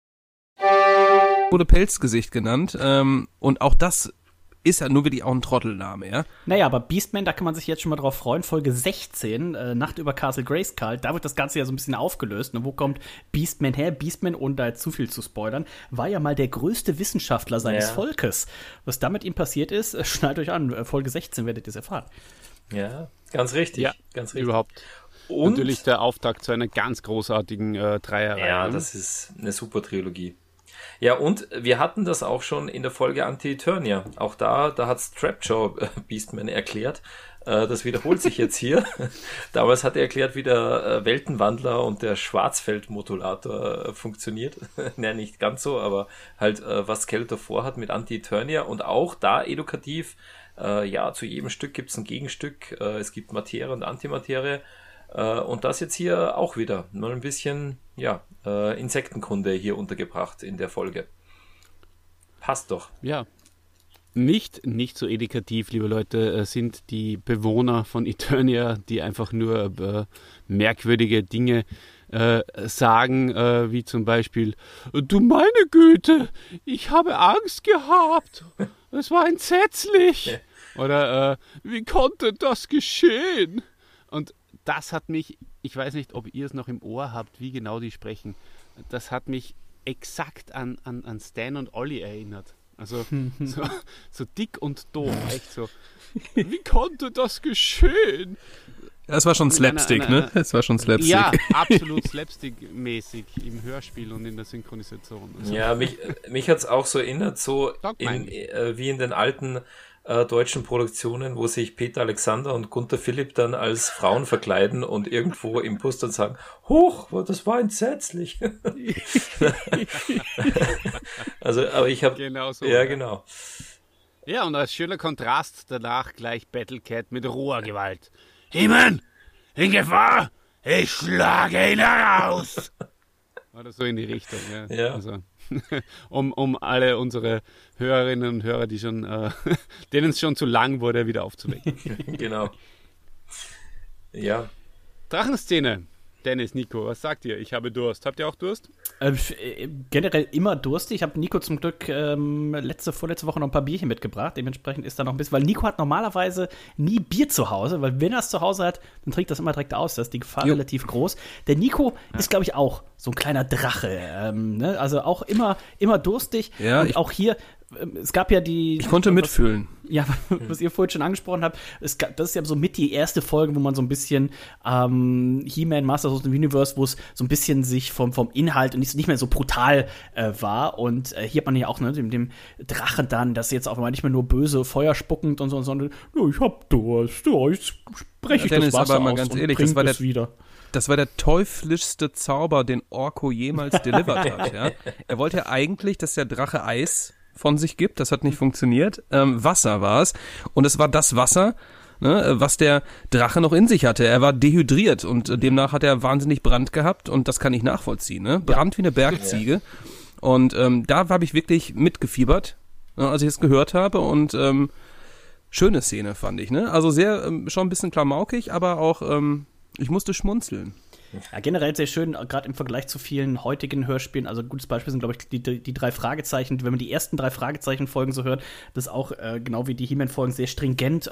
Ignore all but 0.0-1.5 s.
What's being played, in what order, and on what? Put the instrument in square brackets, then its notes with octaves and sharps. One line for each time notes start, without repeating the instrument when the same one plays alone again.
[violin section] G4 [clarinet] D5